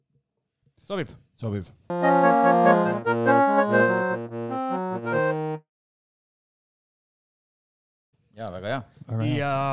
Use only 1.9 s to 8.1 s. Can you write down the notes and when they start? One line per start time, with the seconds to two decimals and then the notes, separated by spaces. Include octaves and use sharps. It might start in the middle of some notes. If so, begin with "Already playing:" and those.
Already playing: F3
2.02 C#4 D#5
2.23 A#3 C#5
2.43 F3 C#5
2.64 G#3 C#5
2.85 A#2 C5
3.05 A#2 A#4
3.26 C#4 C5
3.47 G#3
3.57 C#5
3.67 A#2
3.73 C5
3.88 F#3
4.09 A#2
4.29 A#2
4.50 C4
4.70 F#3
4.91 A#2
5.05 A#4
5.12 D#3 C5